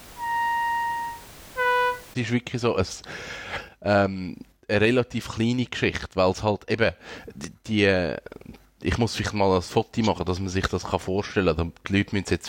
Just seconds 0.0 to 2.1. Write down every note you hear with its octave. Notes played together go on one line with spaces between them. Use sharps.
A#5
B4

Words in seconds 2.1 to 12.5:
ist wirklich so ein ähm, eine relativ kleine Geschichte, weil es halt eben die, die ich muss vielleicht mal ein Foto machen, dass man sich das kann vorstellen kann. Die Leute müssen jetzt